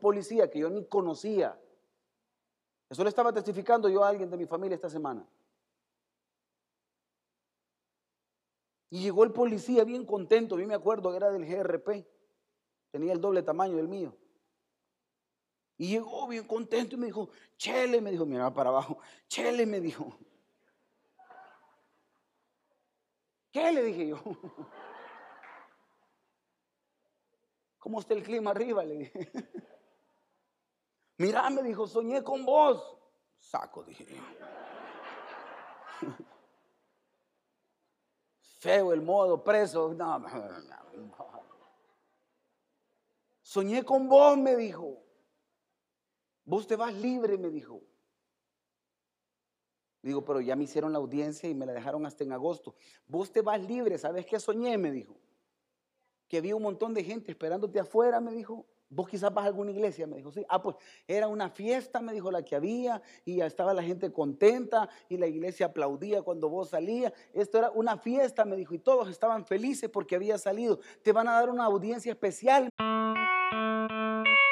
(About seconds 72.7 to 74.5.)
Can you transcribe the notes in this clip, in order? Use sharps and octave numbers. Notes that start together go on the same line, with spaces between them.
A3
F#4
A3
A3
C#5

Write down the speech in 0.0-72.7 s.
policía que yo ni conocía. Eso le estaba testificando yo a alguien de mi familia esta semana. Y llegó el policía bien contento. Yo me acuerdo que era del GRP. Tenía el doble tamaño del mío. Y llegó bien contento y me dijo, Chele, me dijo, mira para abajo, Chele, me dijo. ¿Qué le dije yo? ¿Cómo está el clima arriba? Le dije. Mira, me dijo, soñé con vos. Saco, dije yo. Feo el modo, preso. no. Soñé con vos, me dijo. Vos te vas libre, me dijo. Digo, pero ya me hicieron la audiencia y me la dejaron hasta en agosto. Vos te vas libre, ¿sabes qué soñé? Me dijo. Que había un montón de gente esperándote afuera, me dijo. Vos quizás vas a alguna iglesia, me dijo, sí. Ah, pues era una fiesta, me dijo la que había, y ya estaba la gente contenta, y la iglesia aplaudía cuando vos salías. Esto era una fiesta, me dijo, y todos estaban felices porque había salido. Te van a dar una audiencia especial,